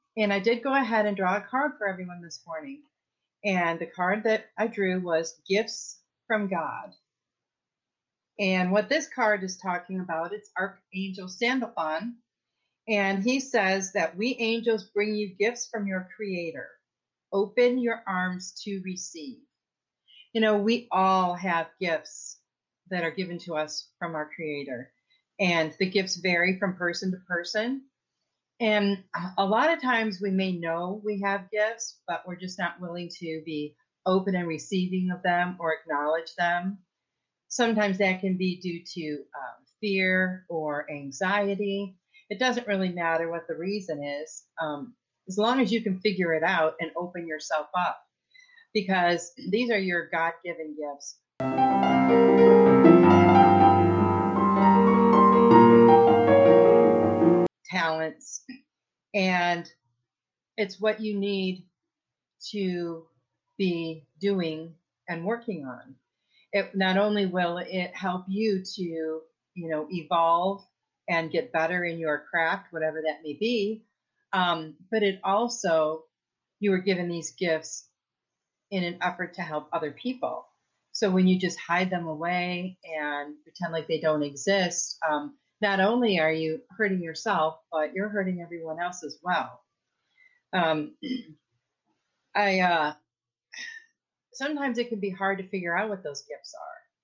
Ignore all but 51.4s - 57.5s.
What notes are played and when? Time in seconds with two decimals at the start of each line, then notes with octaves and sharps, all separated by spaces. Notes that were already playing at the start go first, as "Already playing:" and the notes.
Already playing: C3 E5
51.52 C3
51.58 G5
51.70 G3
51.83 F5
51.89 C3
52.08 G3 A#4
52.28 G3
52.38 A#4
52.46 G3 G#4
52.66 C3
52.84 F3 E5
53.03 G2
53.10 F5
53.23 G2
53.29 F5
53.35 G5
53.42 G2
53.60 G2 G5
53.79 F3
53.98 G#3
54.18 G2
54.36 G3 C6
54.56 G3
54.62 A#5
54.75 A#3
54.87 C#6
54.94 A#3
55.13 G3 C6
55.32 A#3
55.50 A#2 A#5
55.70 A#3
55.88 A#3 G5
56.07 G#2 F5
56.27 G#2 C#5
56.45 F3 A#4
56.65 A#3 G#4
56.84 G#2
57.02 G#2
57.21 F3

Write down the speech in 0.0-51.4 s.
And I did go ahead and draw a card for everyone this morning. And the card that I drew was Gifts from God. And what this card is talking about, it's Archangel Sandalphon. And he says that we angels bring you gifts from your creator. Open your arms to receive. You know, we all have gifts that are given to us from our creator. And the gifts vary from person to person. And a lot of times we may know we have gifts, but we're just not willing to be open and receiving of them or acknowledge them. Sometimes that can be due to um, fear or anxiety. It doesn't really matter what the reason is, um, as long as you can figure it out and open yourself up, because these are your God given gifts,